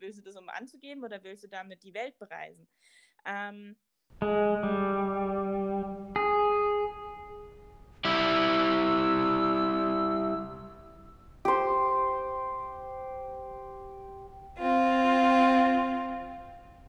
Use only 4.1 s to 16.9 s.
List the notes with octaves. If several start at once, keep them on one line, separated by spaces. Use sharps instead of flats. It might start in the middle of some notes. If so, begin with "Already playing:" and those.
G#3
G3
G#4
G3 E4 E6
G4 C5
C4 F4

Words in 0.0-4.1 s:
Willst du das, um anzugeben oder willst du damit die Welt bereisen? Ähm,